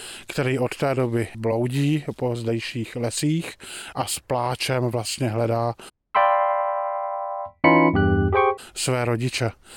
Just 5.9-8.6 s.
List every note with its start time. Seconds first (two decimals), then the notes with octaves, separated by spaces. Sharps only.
6.15 D5 F5 G5 B5 C6 E6
7.64 E3 C#4 D#4 F4 B5 C#7
7.93 E2 G2 G4 F#6
8.33 G4 G#4 C5 G5 C#6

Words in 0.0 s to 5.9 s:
který od té doby bloudí po zdejších lesích a s pláčem vlastně hledá